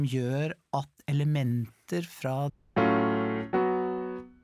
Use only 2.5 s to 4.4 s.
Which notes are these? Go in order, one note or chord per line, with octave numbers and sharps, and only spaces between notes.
A2 F#3 A3 C#4 F4
F#3 B3 F#4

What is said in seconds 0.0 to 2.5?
gjør at elementer fra